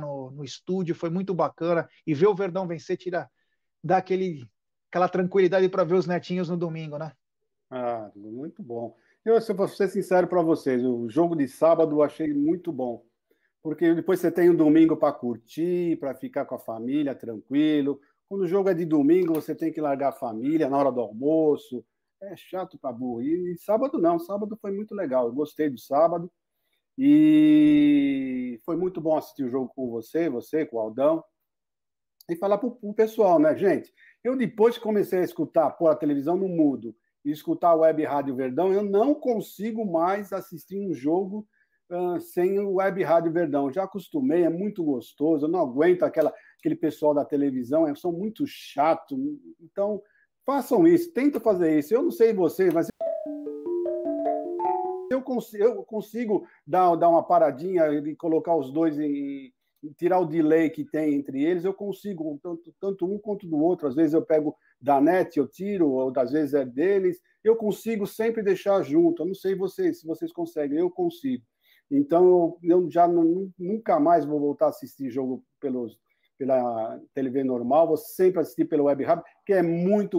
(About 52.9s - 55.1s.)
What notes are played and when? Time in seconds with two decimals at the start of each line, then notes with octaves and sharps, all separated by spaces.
53.01 E5
53.06 D5 D#5
53.26 D4
53.46 A4
53.66 F4
53.86 D5 D#5
54.05 D4 E5
54.19 E5
54.25 A4 D#5 F5
54.45 F4
54.59 A5
54.65 F#4 F#5 G#5
54.85 F#4